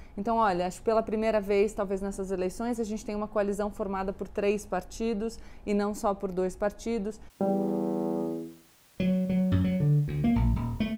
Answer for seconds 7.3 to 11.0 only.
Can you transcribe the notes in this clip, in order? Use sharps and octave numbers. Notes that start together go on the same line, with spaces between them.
E2 G3
F#3
F#3
F#2
F#3
D3
D2
A#3
A#1
D#1
A3